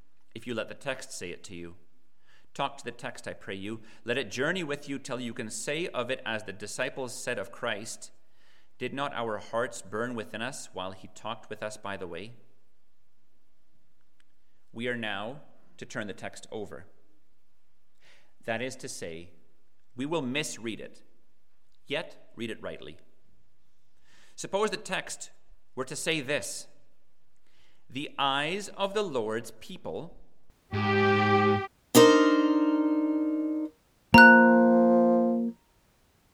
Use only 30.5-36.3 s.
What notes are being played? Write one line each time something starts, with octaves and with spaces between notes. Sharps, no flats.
G#2 G4
D4 D#4 A#4 C5
F3 A#3 A#5 F#6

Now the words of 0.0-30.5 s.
if you let the text say it to you. Talk to the text, I pray you. Let it journey with you till you can say of it as the disciples said of Christ Did not our hearts burn within us while he talked with us by the way? We are now to turn the text over. That is to say, we will misread it, yet read it rightly. Suppose the text were to say this The eyes of the Lord's people